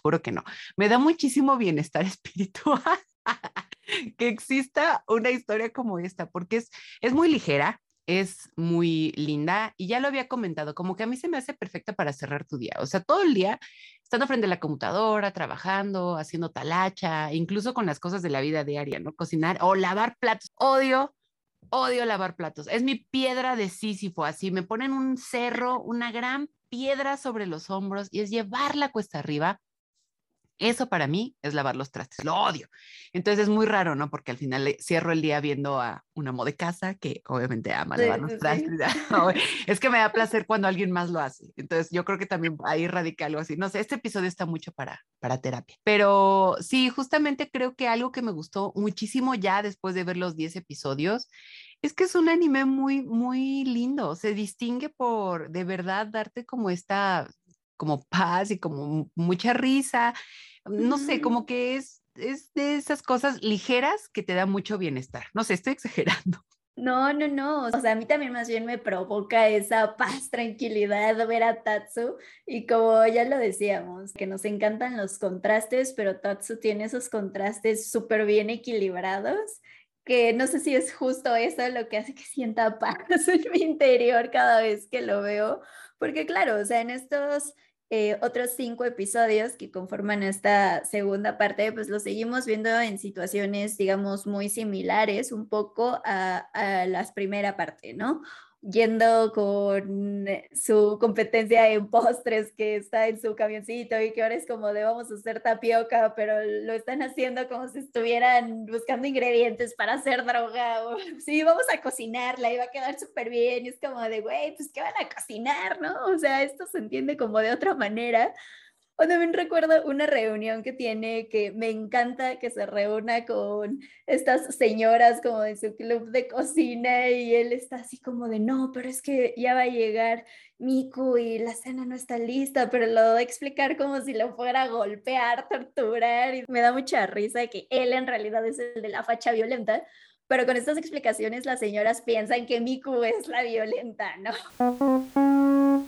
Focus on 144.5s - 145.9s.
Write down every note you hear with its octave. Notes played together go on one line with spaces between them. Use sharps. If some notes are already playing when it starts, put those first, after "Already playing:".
B3
C#4
C4
C#4